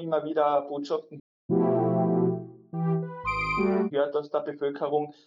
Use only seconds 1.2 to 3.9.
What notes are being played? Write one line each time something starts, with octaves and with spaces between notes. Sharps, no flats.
B2 F3 A3 E4 F#4 G4
E3 G4
B4
G#1 C6 D#6 D7
G3 A3 F#4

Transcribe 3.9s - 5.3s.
hört aus der Bevölkerung,